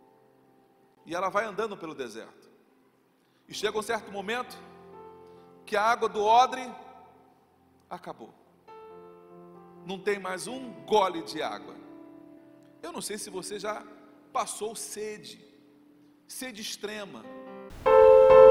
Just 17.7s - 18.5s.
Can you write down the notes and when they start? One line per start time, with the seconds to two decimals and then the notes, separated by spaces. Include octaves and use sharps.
17.86 A4 C5
18.30 A4 C5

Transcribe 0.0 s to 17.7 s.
e ela vai andando pelo deserto. E chega um certo momento que a água do odre acabou não tem mais um gole de água. Eu não sei se você já passou sede, sede extrema,